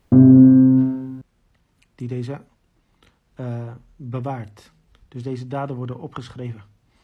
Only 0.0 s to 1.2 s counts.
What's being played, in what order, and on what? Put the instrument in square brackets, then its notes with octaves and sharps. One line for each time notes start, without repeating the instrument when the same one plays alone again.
[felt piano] C3